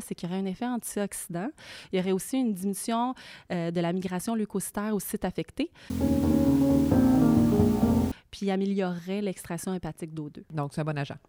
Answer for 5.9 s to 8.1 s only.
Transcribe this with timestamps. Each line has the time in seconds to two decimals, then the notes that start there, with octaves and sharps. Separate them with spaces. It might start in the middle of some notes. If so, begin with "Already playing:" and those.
Already playing: F1
6.00 D#2 C#4
6.23 D#2
6.31 C#4
6.45 C#3
6.61 C#4
6.69 D#2
6.91 A#1 C4
7.14 D#3
7.21 A#3
7.36 A#1
7.52 G#3
7.59 A#1
7.82 F1 A#3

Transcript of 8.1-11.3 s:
puis il améliorerait l'extraction hépatique d'O2. Donc, c'est un bon agent.